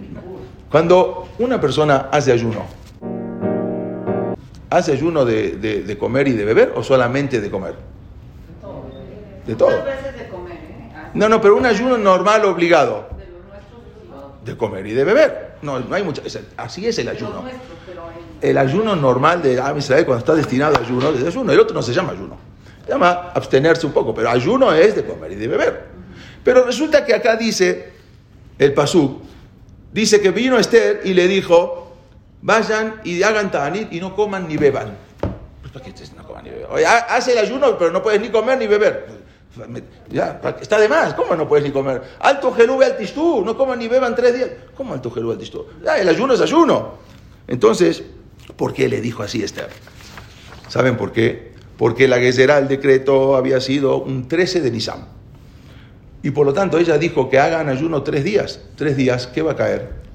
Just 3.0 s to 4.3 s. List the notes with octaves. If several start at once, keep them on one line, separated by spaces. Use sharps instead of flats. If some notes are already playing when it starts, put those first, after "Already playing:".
Already playing: A#2 F#3 A#3 D#4 G4
A#2 F#3 A#3 D#4 G4
A#2 F#3 A#3 D#4 G4